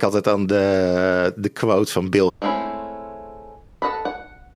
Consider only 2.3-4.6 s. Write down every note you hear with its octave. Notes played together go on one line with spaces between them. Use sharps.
G#3 A3 C4 C#4 E4
A4 D#5 F#5 A5 B5
F#5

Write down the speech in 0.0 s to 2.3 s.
altijd aan de, de quote van Bill